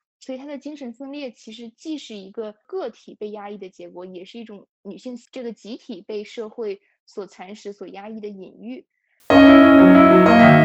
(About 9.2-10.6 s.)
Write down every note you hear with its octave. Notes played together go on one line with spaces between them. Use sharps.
C#4 D#5
E4
C#4
F#3
E4
F#3
A#3 D#5
D#3 E5